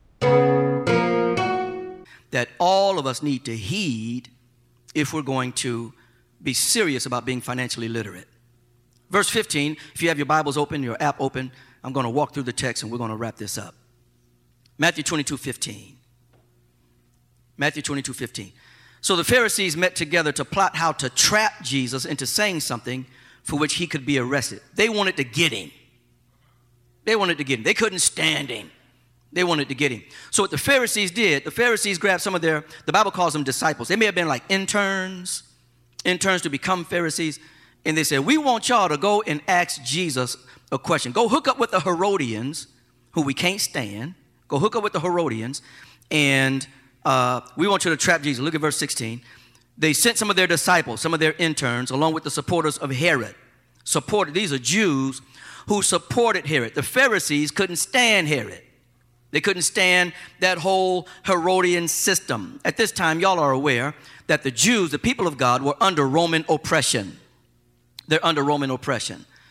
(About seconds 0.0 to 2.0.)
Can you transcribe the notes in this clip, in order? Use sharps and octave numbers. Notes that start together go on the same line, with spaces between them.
C#3 B3
F3 A#3
F#4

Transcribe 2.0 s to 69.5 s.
that all of us need to heed if we're going to be serious about being financially literate. Verse 15, if you have your Bibles open, your app open, I'm going to walk through the text and we're going to wrap this up. Matthew 22 15. Matthew 22 15. So the Pharisees met together to plot how to trap Jesus into saying something for which he could be arrested. They wanted to get him. They wanted to get him. They couldn't stand him. They wanted to get him. So what the Pharisees did, the Pharisees grabbed some of their, the Bible calls them disciples. They may have been like interns, interns to become Pharisees. And they said, we want y'all to go and ask Jesus a question. Go hook up with the Herodians, who we can't stand. Go hook up with the Herodians. And uh, we want you to trap Jesus. Look at verse 16. They sent some of their disciples, some of their interns, along with the supporters of Herod. Supported, these are Jews who supported Herod. The Pharisees couldn't stand Herod. They couldn't stand that whole Herodian system. At this time, y'all are aware that the Jews, the people of God, were under Roman oppression. They're under Roman oppression.